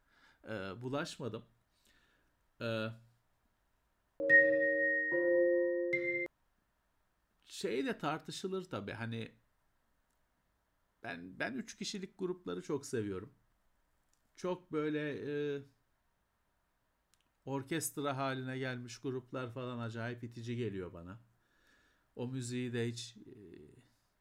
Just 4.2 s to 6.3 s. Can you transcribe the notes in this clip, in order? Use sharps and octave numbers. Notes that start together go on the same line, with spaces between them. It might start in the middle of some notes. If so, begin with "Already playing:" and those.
Already playing: D#4 A#4 C#5
A#6
F4 C5
C7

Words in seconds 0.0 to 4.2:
Ee, bulaşmadım. Ee,